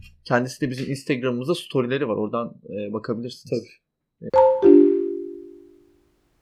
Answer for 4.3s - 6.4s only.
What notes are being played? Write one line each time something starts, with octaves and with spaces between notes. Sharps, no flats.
C5 A5 A#5
D4 F4 G4